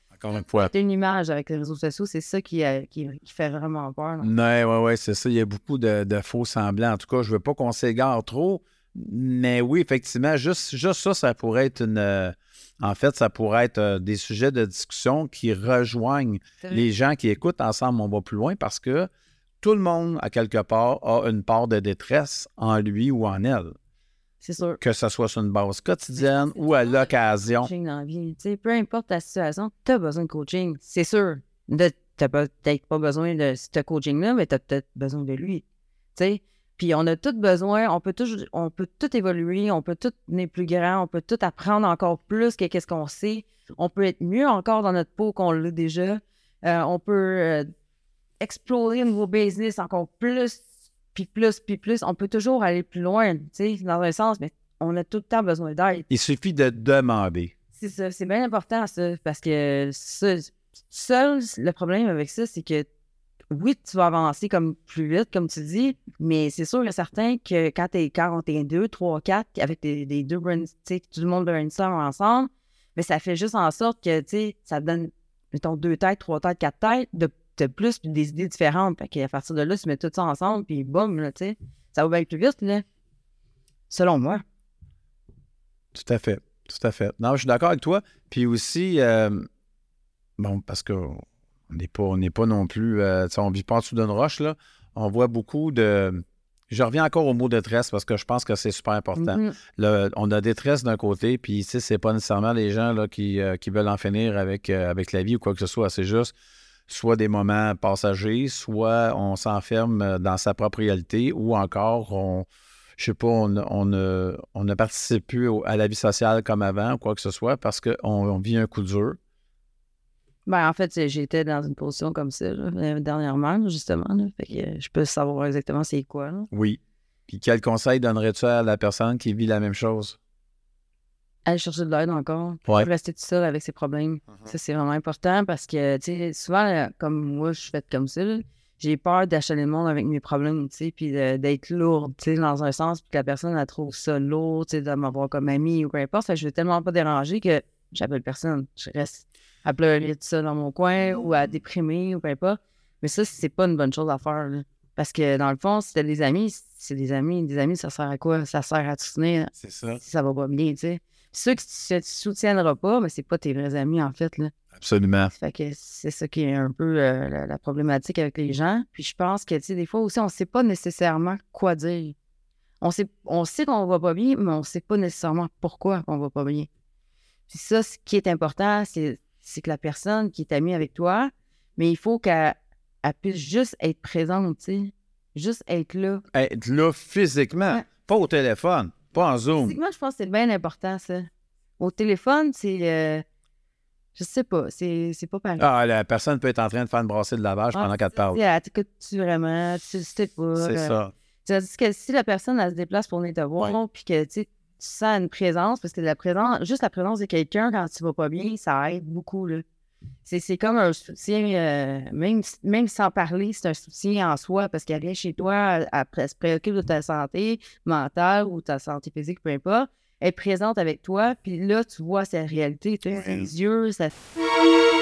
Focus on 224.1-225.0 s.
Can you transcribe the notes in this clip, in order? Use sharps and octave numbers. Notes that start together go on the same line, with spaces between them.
E4 A#4 A#5 C#6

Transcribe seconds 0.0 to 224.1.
Encore une fois. C'est une image avec les réseaux sociaux, c'est ça qui, euh, qui, qui fait vraiment peur. là. Ouais, ouais, ouais, c'est ça. Il y a beaucoup de, de faux semblants. En tout cas, je veux pas qu'on s'égare trop. Mais oui, effectivement, juste, juste ça, ça pourrait être une. En fait, ça pourrait être euh, des sujets de discussion qui rejoignent les gens qui écoutent ensemble. On va plus loin parce que tout le monde, à quelque part, a une part de détresse en lui ou en elle. C'est sûr. Que ce soit sur une base quotidienne ou à l'occasion. Coaching dans la vie, tu sais, peu importe ta situation, tu as besoin de coaching, c'est sûr. T'as pas- peut-être pas besoin de ce coaching-là, mais tu as peut-être besoin de lui. Tu sais, puis on a tous besoin, on peut tous, on peut tout évoluer, on peut tout devenir plus grand, on peut tout apprendre encore plus que qu'est-ce qu'on sait. On peut être mieux encore dans notre peau qu'on l'a déjà. Euh, on peut euh, explorer un nouveau business encore plus, puis plus, puis plus. On peut toujours aller plus loin, tu sais, dans un sens, mais on a tout le temps besoin d'aide. Il suffit de demander. C'est ça, c'est bien important ça, parce que ça, seul, le problème avec ça, c'est que oui, tu vas avancer comme plus vite, comme tu dis, mais c'est sûr et certain que quand t'es quand t'es deux, trois, quatre, avec des, des deux brain, tout le monde brainstorm ensemble, mais ça fait juste en sorte que, tu ça donne, mettons, deux têtes, trois têtes, quatre têtes, de, plus, puis des idées différentes. Fait qu'à partir de là, tu mets tout ça ensemble, puis boum, là, tu sais, ça va bien plus vite, là. Selon moi. Tout à fait. Tout à fait. Non, je suis d'accord avec toi. Puis aussi, euh, bon, parce qu'on n'est pas, on n'est pas non plus, euh, on vit pas en dessous d'une roche, là. On voit beaucoup de. Je reviens encore au mot détresse parce que je pense que c'est super important. Mhm. Le- on a détresse d'un côté, puis tu sais, c'est pas nécessairement les gens là, qui, euh, qui veulent en finir avec, euh, avec la vie ou quoi que ce soit. C'est juste soit des moments passagers, soit on s'enferme dans sa propre réalité, ou encore on, je sais pas, on, on, ne- on ne participe plus à la vie sociale comme avant ou quoi que ce soit parce qu'on on vit un coup dur. Ben, en fait, j'étais dans une position comme ça, là, euh, dernièrement, justement. là. Fait que euh, je peux savoir exactement c'est quoi. là. Oui. Puis quel conseil donnerais-tu à la personne qui vit la même chose? Aller chercher de l'aide encore. Ouais. Rester tout seul avec ses problèmes. Ça, c'est vraiment important parce que, tu sais, souvent, euh, comme moi, je suis faite comme ça, là, j'ai peur d'achaler le monde avec mes problèmes, tu sais, puis de- d'être lourde, tu sais, dans un sens, puis que la personne, elle trouve ça lourd, tu sais, de m'avoir comme amie ou peu importe. Fait que je veux tellement pas déranger que j'appelle personne. Je reste à pleurer tout ça dans mon coin ou à déprimer ou peu importe. Mais ça, c'est pas une bonne chose à faire, là. Parce que, dans le fond, si t'as des amis, c'est des amis. Des amis, ça sert à quoi? Ça sert à te soutenir C'est ça. si ça va pas bien, tu sais. Ceux tu ne soutiendras pas, mais c'est pas tes vrais amis, en fait, là. Absolument. Fait que c'est ça qui est un peu euh, la, la problématique avec les gens. Puis je pense que, tu sais, des fois aussi, on sait pas nécessairement quoi dire. On sait, on sait qu'on va pas bien, mais on sait pas nécessairement pourquoi on va pas bien. Puis ça, ce qui est important, c'est, c'est que la personne qui est amie avec toi, mais il faut qu'elle elle puisse juste être présente, tu sais. Juste être là. Être là physiquement, Ouais. pas au téléphone, pas en Zoom. Moi, je pense que c'est bien important, ça. Au téléphone, c'est. euh, je sais pas, c'est c'est pas pareil. Ah, la personne peut être en train de faire une brassée de lavage Ah, pendant qu'elle te parle. Elle t'écoute-tu vraiment? Tu sais pas. C'est euh, ça. Tandis que si la personne, elle se déplace pour venir te voir, puis que tu sais, tu sens une présence, parce que la présence, juste la présence de quelqu'un quand tu vas pas bien, ça aide beaucoup, là. C'est c'est comme un soutien, euh, même, même sans parler, c'est un soutien en soi, parce qu'elle vient chez toi, elle, elle se préoccupe de ta santé mentale ou ta santé physique, peu importe. Elle est présente avec toi, puis là, tu vois sa réalité, tu ses yeux, sa,